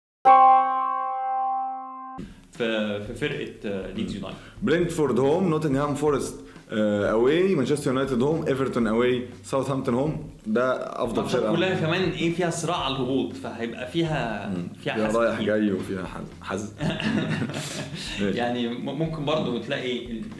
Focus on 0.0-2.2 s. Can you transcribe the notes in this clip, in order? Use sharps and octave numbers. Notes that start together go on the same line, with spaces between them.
C4 C5 C#6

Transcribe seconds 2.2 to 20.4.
في في فرقة ليدز يونايتد برينتفورد home نوتنغهام فورست away مانشستر يونايتد home ايفرتون away ساوثهامبتون home ده أفضل فرقة. كلها كمان إيه فيها صراع على الهبوط فهيبقى فيها فيها فيها حزم رايح. جاي وفيها حزم. يعني ممكن برضه تلاقي